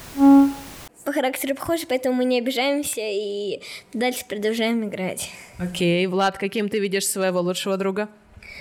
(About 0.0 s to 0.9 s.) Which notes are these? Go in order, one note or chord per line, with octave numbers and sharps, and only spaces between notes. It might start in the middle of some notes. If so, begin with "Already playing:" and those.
C#4